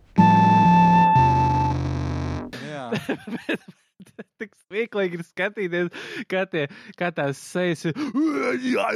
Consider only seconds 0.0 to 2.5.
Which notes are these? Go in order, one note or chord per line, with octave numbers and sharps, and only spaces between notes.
A2 F3 G3 A5
D1 F3
E2 C3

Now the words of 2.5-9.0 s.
Jā, Tik smieklīgi ir skatīties, kā, tie, kā tās sejas ir.